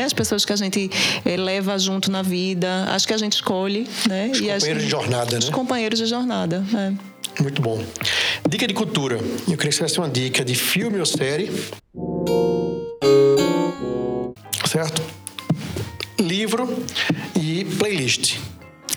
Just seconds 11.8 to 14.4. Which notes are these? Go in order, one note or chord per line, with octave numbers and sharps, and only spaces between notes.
D#2 B2 F3
A#4
C#3 D#4
E3 F3 C#4 D4 G5
C#2 B2 B3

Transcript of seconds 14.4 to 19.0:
certo? Livro e playlist.